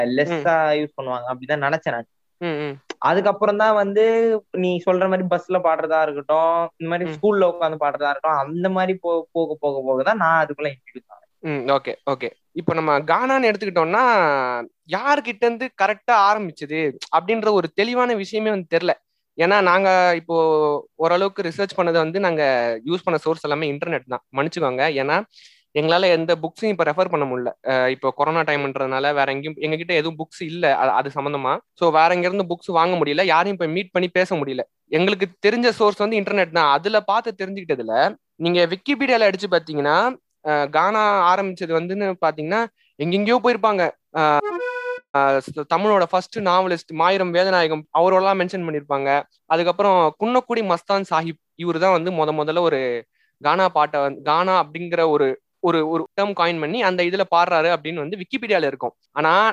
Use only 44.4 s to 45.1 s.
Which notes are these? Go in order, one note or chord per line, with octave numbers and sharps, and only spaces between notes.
G#4
F4
B4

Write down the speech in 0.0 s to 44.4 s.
லெஸ்ஸா யூஸ் பண்ணுவாங்க அப்படிதான் நினைச்சேன் நான். அதுக்கப்புறம் தான் வந்து நீ சொல்ற மாதிரி பஸ்ல பாடுறதா இருக்கட்டும் இந்த மாதிரி. ஸ்கூல்ல உட்காந்து பாடுறதா இருக்கட்டும் அந்த மாதிரி போ போக போக போக தான் நான் அதுக்குள்ள இன்ட்ரடியூஸ் ஆனேன். ம் ஓகே ஓகே இப்போ நம்ம கானான்னு எடுத்துக்கிட்டோம்னா யாருக்கிட்ட இருந்து கரெக்டா ஆரம்பிச்சது அப்படின்ற ஒரு தெளிவான விஷயமே வந்து தெரியல. ஏன்னா நாங்க இப்போ ஓரளவுக்கு ரிசர்ச் பண்ணதை வந்து நாங்க யூஸ் பண்ண சோர்ஸ் எல்லாமே இன்டர்நெட் தான். மன்னிச்சுக்கோங்க. ஏன்னா எங்களால எந்த புக்ஸையும் இப்போ ரெஃபர் பண்ண முடியல. இப்போ கொரோனா டைம்ன்றதுனால வேற எங்கேயும் எங்ககிட்ட எதுவும் புக்ஸ் இல்ல. அது சம்பந்தமா. ஸோ வேற எங்க இருந்து புக்ஸ் வாங்க முடியல. யாரையும் இப்போ மீட் பண்ணி பேச முடியல. எங்களுக்கு தெரிஞ்ச சோர்ஸ் வந்து இன்டர்நெட் தான். அதுல பார்த்து தெரிஞ்சுக்கிட்டதுல நீங்க விக்கிபீடியால அடிச்சு பாத்தீங்கன்னா கானா ஆரம்பிச்சது வந்துன்னு பாத்தீங்கன்னா எங்கெங்கேயோ போயிருப்பாங்க.